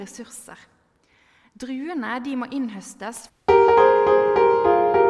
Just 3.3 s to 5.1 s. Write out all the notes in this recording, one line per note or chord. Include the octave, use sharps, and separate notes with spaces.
G4 A#4
A#4
G#4 C5
G#4 C5
G4 A#4
F4 G#4
G4 A#4